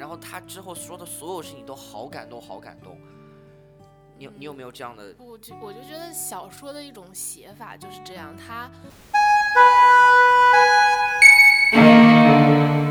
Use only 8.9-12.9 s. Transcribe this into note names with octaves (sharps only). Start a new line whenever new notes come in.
G#5
B4
G#5
C#7
D#3 A#3
D3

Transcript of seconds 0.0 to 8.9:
然后他之后说的所有事情都好感动，好感动。你你有没有这样的？我就我就觉得小说的一种写法就是这样，他